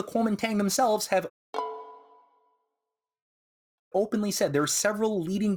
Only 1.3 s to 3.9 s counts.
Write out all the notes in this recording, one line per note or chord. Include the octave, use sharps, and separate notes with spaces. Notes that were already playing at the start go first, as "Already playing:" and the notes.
A4 F5 B5